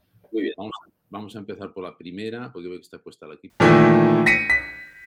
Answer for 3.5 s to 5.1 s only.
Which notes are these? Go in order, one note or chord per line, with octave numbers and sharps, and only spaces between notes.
A#2 D#3 E3 A3 E4
A#6 B6 C#7 D#7
B6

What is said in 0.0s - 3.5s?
Muy bien. Vamos, vamos a empezar por la primera, porque veo que está puesta aquí.